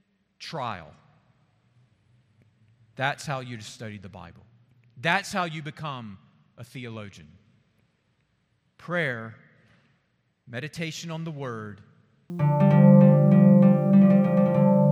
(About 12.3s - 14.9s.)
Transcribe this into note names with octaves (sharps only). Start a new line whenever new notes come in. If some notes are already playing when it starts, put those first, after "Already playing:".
Already playing: F3
D3
G3
F3
G3
F3
G3
G3
F3
G3
F3
G3
F3
D3